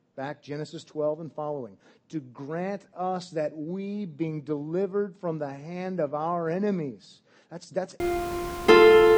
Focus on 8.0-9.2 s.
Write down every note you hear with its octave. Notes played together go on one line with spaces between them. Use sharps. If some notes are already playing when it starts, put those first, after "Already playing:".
Already playing: F4
F4 A4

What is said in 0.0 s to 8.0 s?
back Genesis 12 and following, to grant us that we, being delivered from the hand of our enemies, that's, that's